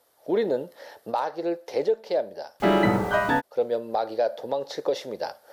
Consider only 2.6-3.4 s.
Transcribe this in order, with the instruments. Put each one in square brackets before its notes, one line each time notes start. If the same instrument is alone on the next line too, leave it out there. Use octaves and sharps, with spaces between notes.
[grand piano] D3 F#3 G3 E4 F4 G#4
C2 G#2 B2 F#3 A4 B6
D1
D#5 F5 B5 D6 F#6 G6
C#3 B3 A5 A#5 G#6 A6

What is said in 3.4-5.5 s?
그러면 마귀가 도망칠 것입니다.